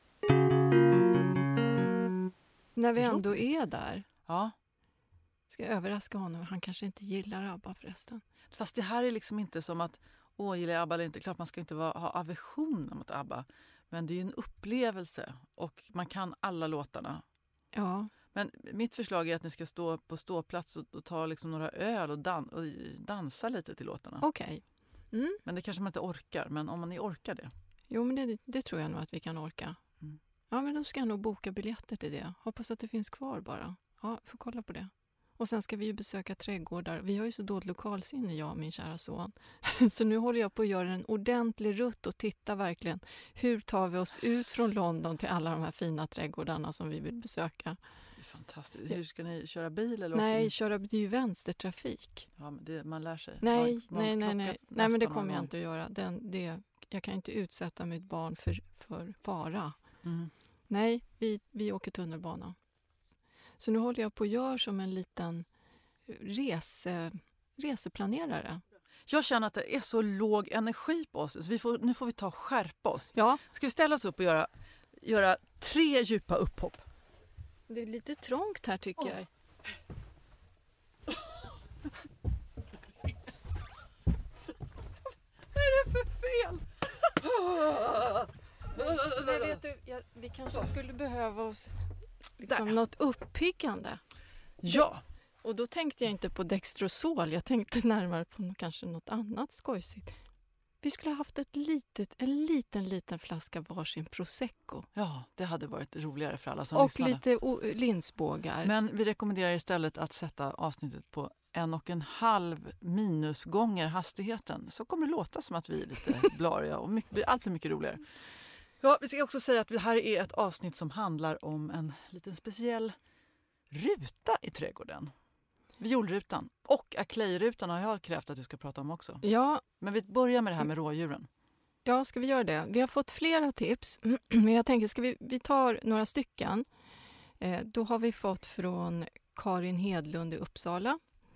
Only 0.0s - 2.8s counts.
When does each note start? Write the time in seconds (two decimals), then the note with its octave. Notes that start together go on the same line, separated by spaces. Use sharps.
0.23 G#4
0.29 C#3 F#4
0.51 C#3
0.72 A#3 F4
0.92 F#3
1.15 C#3
1.36 C#3
1.57 A#3
1.78 F#3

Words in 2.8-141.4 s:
När vi ändå är där. Ja, Ska jag överraska honom? Han kanske inte gillar ABBA förresten. fast det här är liksom inte som att åh, gillar jag ABBA eller inte? Klart man ska inte vara, ha aversion mot ABBA. Men det är en upplevelse och man kan alla låtarna. Ja, Men mitt förslag är att ni ska stå på ståplats och, och ta liksom några öl och, dan- och dansa lite till låtarna. okej. Mm. Men det kanske man inte orkar, men om man ni orkar det. Jo, men det, det tror jag nog att vi kan orka. Mm. Ja, men då ska jag nog boka biljetter till det. Hoppas att det finns kvar bara. Ja, får kolla på det. Och sen ska vi ju besöka trädgårdar. Vi har ju så dåligt lokalsinne, jag och min kära son. Så nu håller jag på att göra en ordentlig rutt och titta verkligen. Hur tar vi oss ut från London till alla de här fina trädgårdarna som vi vill besöka? Det är fantastiskt. Hur ska ni köra bil? Eller Nej, köra, det är ju vänstertrafik. Ja, men det, man lär sig. Nej, Ha en nej, nej, nej. Nej, men det kommer jag inte att göra. Den, det, jag kan inte utsätta mitt barn för, för fara. Mm. Nej, vi, vi åker tunnelbana. Så nu håller jag på att göra som en liten rese, reseplanerare. Jag känner att det är så låg energi på oss. Så får, nu får vi ta och skärpa oss. Ja, Ska vi ställa oss upp och göra, göra tre djupa upphopp? Det är lite trångt här tycker jag. Vad är det för fel? Nej, vet du, jag, vi kanske skulle behöva oss liksom Där. något uppiggande. Ja, Och då tänkte jag inte på Dextrosol, jag tänkte närmare på kanske något annat skojsigt. Vi skulle ha haft ett litet, en liten, liten flaska varsin prosecco. ja, det hade varit roligare för alla som Och lyssnade. lite linsbågar. Men vi rekommenderar istället att sätta avsnittet på en och en halv minus gånger hastigheten. Så kommer det låta som att vi är lite blariga och mycket, allt blir mycket roligare. Ja, vi ska också säga att det här är ett avsnitt som handlar om en liten speciell ruta i trädgården. Violrutan och Aclay-rutan har jag krävt att du ska prata om också. Ja, Men vi börjar med det här med rådjuren. Ja, ska vi göra det? Vi har fått flera tips, men jag tänker, ska vi, vi tar några stycken. Eh, då har vi fått från Karin Hedlund i Uppsala.